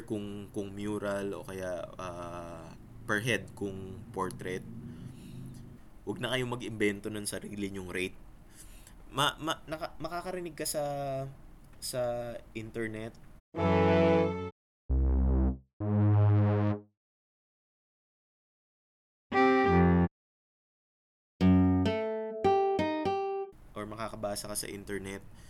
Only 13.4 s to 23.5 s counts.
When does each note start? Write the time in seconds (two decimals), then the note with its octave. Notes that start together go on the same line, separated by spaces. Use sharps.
13.56 F#2 E3 A4
14.89 C2
15.80 G#2
19.33 C4 G4
19.70 F2
21.41 F#2
21.86 A3
22.44 G4
22.79 D#4
23.05 G4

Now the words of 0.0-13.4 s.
kung kung mural o kaya uh, per head kung portrait. Huwag na kayong mag-imbento ng sarili nyong rate. Ma, ma, naka, makakarinig ka sa sa internet